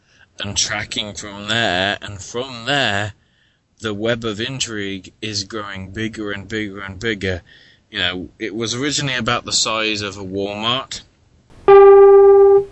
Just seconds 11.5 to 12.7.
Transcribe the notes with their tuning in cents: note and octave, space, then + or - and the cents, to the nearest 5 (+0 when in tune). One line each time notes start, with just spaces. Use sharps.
G4 +15 G#5 -45